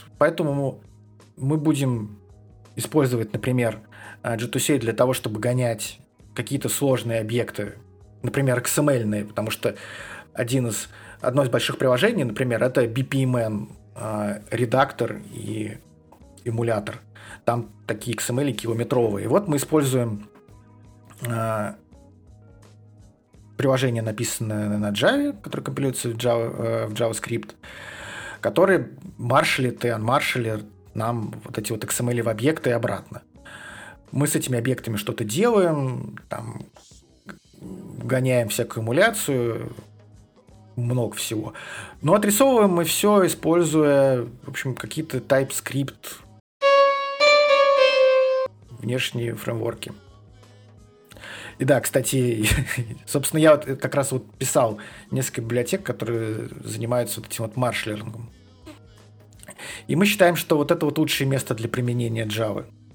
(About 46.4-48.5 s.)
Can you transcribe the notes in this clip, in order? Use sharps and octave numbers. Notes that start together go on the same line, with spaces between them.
C#5
D5
C#5
C5